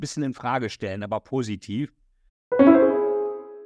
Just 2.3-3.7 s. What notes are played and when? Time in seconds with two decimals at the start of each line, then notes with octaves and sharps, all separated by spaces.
2.52 B4
2.59 C#4
2.67 E4
2.74 C5
2.82 G#4